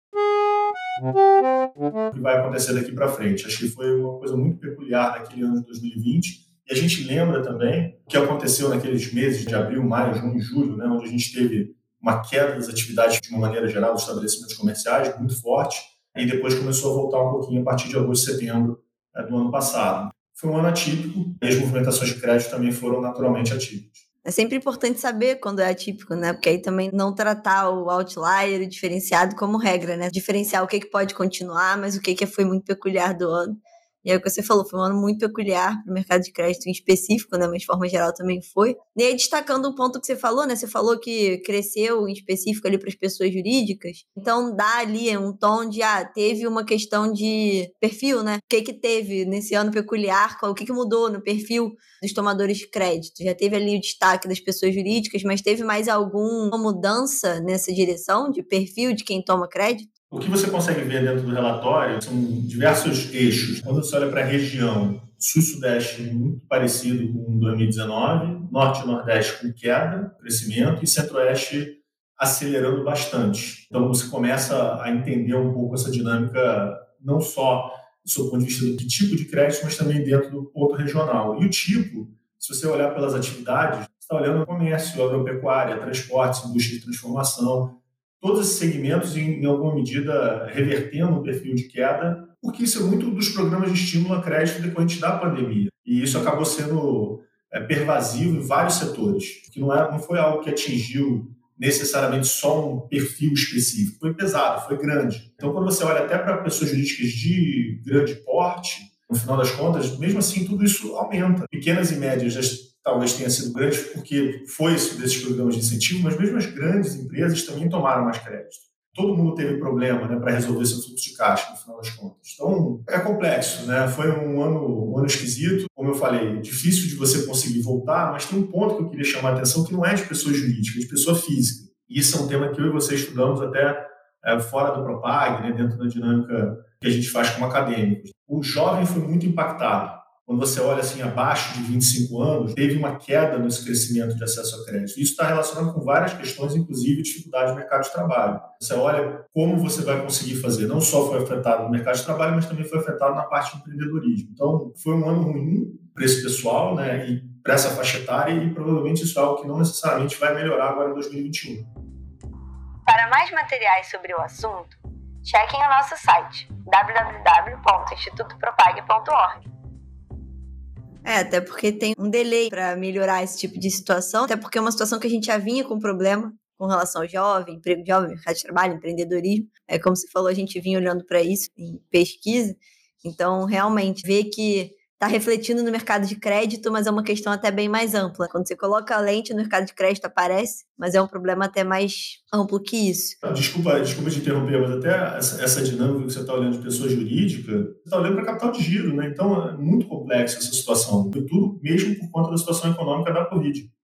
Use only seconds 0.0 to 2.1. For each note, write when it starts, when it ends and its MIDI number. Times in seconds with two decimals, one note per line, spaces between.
0.15 0.70 68
0.75 0.97 78
0.99 1.10 48
1.15 1.39 67
1.40 1.64 60
1.78 1.87 50
1.93 2.08 57